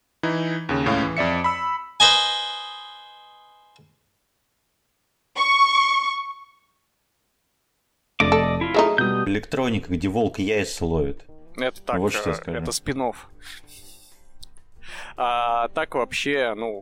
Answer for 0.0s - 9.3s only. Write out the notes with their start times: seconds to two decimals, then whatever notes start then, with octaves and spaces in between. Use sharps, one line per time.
0.23 E3 D#4 E4
0.69 D#2 C#3
0.86 C#2 A2 C#4 F5
1.02 E3
1.17 F2 D5 E5 C#7
1.44 B5 E6
2.00 B4 C5 D#5 G#5
5.37 C#6
8.20 F1 D3 A3 D5 D#5 D6
8.32 A4
8.61 E4 F4
8.74 F#3 A3 D#4 G#4 D#5 E5
8.98 B2 G3 D#6 G6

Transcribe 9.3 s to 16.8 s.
электроника, где волк яйца ловит. Это так, вот что это спин -офф. А так вообще, ну,